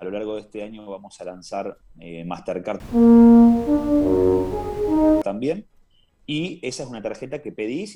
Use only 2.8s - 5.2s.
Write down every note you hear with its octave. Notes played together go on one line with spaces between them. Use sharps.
A#3
D4
F#2
G#4
D#4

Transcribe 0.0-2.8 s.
lo largo de este año vamos a lanzar eh, Mastercard